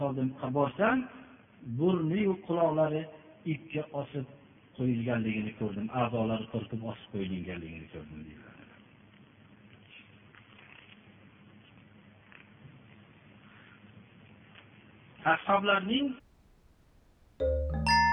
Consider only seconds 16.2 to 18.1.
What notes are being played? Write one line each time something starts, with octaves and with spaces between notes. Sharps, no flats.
D2 A4 C5
D#3 A3
A#5 A6 C7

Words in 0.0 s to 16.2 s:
qoldim. Borsam burniyu quloqlari ipga osib qo'yilganligini ko'rdim. A'zolari qirqib osib qo'yilganligini ko'rdim deydilar ashoblarning